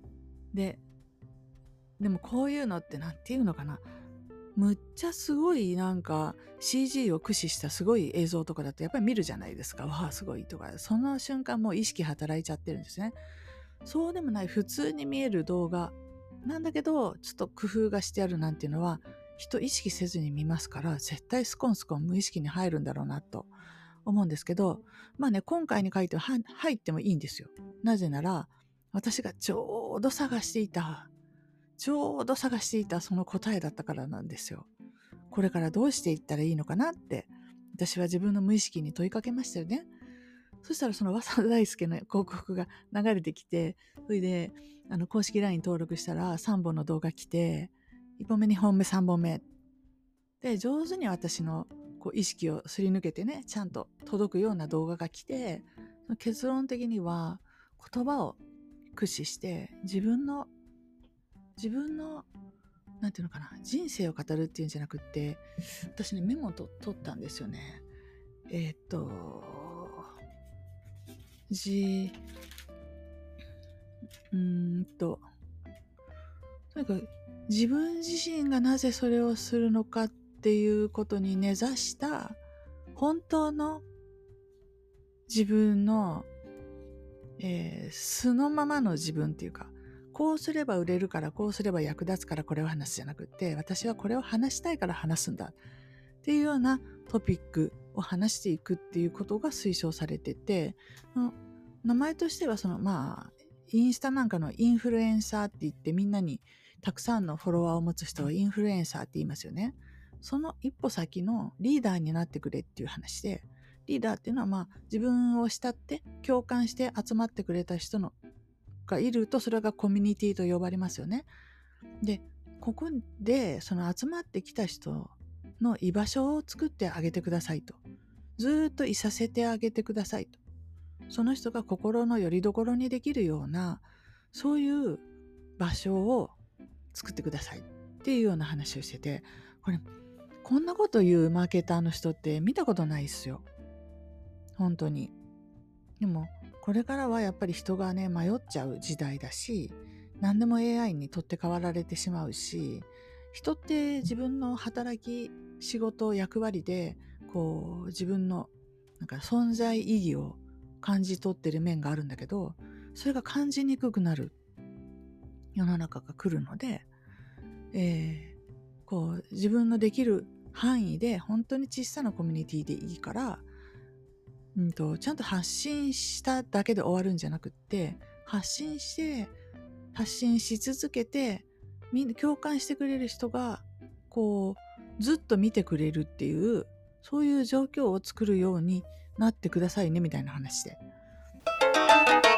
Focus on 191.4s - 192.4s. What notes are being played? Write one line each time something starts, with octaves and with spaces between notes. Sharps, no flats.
E5
C#4 A4 C5
A3 D#4 F#4
D4 D#4 E5 A5
B3 D#4 G#4
A3 A#3 A4 A#4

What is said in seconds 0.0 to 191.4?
で、でもこういうのって何て言うのかな。むっちゃすごいなんか CG を駆使したすごい映像とかだとやっぱり見るじゃないですか。わあ、すごいとか。その瞬間もう意識働いちゃってるんですね。そうでもない普通に見える動画なんだけど、ちょっと工夫がしてあるなんていうのは人意識せずに見ますから、絶対スコンスコン無意識に入るんだろうなと思うんですけど、まあね、今回に書いて入ってもいいんですよ。なぜなら、私がちょうど探していた、ちょうど探していたその答えだったからなんですよ。これからどうしていったらいいのかなって、私は自分の無意識に問いかけましたよね。そしたらその和田大輔の広告が流れてきて、それで、あの、公式 LINE 登録したら3本の動画来て、1本目、2本目、3本目。で、上手に私のこう意識をすり抜けてね、ちゃんと届くような動画が来て、結論的には言葉を駆使して自分の、自分の、なんていうのかな、人生を語るっていうんじゃなくって、私ね、メモと取ったんですよね。えー、っと、じ、うんと、とにかく自分自身がなぜそれをするのかっっていうことに根ざした本当の自分の、えー、素のままの自分っていうか、こうすれば売れるから、こうすれば役立つからこれを話すじゃなくって、私はこれを話したいから話すんだっていうようなトピックを話していくっていうことが推奨されてて、名前としてはそのまあ、インスタなんかのインフルエンサーって言ってみんなにたくさんのフォロワーを持つ人はインフルエンサーって言いますよね。その一歩先のリーダーになってくれっていう話で、リーダーっていうのはまあ自分を慕って共感して集まってくれた人のがいるとそれがコミュニティと呼ばれますよね。で、ここでその集まってきた人の居場所を作ってあげてくださいと。ずっといさせてあげてくださいと。その人が心の拠り所にできるような、そういう場所を作ってくださいっていうような話をしてて、これ、こんなこと言うマーケターの人って見たことないっすよ。本当に。でも、これからはやっぱり人がね、迷っちゃう時代だし、何でも AI に取って代わられてしまうし、人って自分の働き、仕事、役割で、こう、自分の、なんか存在意義を感じ取ってる面があるんだけど、それが感じにくくなる世の中が来るので、えー、こう、自分のできる範囲で本当に小さなコミュニティでいいから、うんと、ちゃんと発信しただけで終わるんじゃなくって、発信して、発信し続けて、みんな共感してくれる人が、こう、ずっと見てくれるっていう、そういう状況を作るようになってくださいね、みたいな話で。